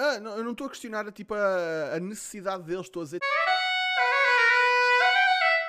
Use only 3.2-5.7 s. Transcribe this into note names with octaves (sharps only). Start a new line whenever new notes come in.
C#5
D5
E5
F#5
B4
C#5
B4
A#4
B4
F#5
G5
F#5
E5